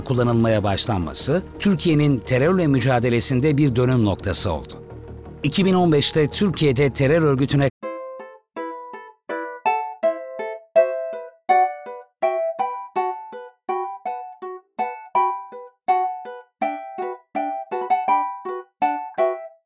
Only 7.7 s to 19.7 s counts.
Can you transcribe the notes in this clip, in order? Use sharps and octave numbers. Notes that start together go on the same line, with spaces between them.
E4 C5
A4
E4 B4
A4
E4 B4 D5
A4 F#5 A5
E4 C5 E5
A4
F#4 C5 E5
B4
F#4 D5 F#5
B4
F#4 E5 G5
B4 G5 B5
F#4 F#5 A5
B4
F#4 G5 B5
B4 F#5 A5
F#4
B4 F#5 A5
F#4 G5 B5
B4
F#4 F#5 A5
B4
D4 E5 G5
F#4 B4
D4 E5 G5
F#4 B4 A5
B5
F#5 A5
D4 G5 B5
F#4 B4
D4 F#5 A5
F#4 B4 E5 G5